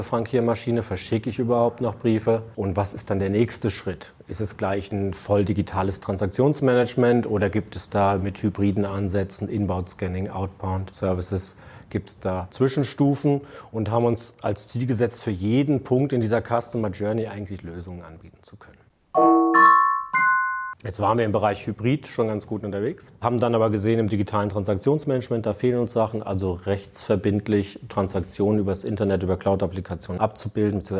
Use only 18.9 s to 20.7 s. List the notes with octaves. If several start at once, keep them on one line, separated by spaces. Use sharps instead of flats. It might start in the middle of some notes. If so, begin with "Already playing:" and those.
E4 A#4 D#5 E5 F#5 C#6
C6 C#6 E6 A6
C6 F#6 C7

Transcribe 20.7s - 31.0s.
Jetzt waren wir im Bereich Hybrid schon ganz gut unterwegs, haben dann aber gesehen, im digitalen Transaktionsmanagement, da fehlen uns Sachen, also rechtsverbindlich Transaktionen übers Internet, über Cloud-Applikationen abzubilden bzw.